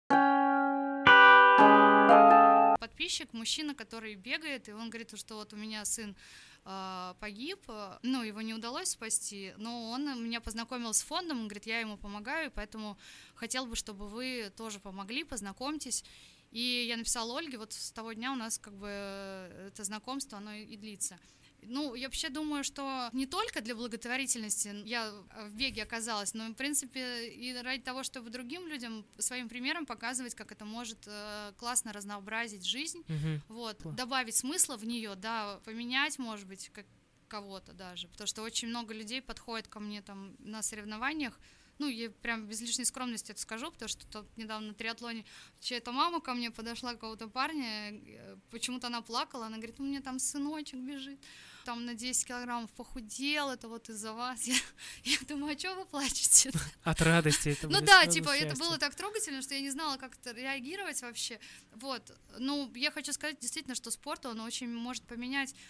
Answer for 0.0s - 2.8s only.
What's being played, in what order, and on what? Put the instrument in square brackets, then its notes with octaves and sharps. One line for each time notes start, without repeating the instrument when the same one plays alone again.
[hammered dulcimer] C#4 G5
[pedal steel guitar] G4 B4
[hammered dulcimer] G#3 C#4
A4 D#5 F5
G5 A5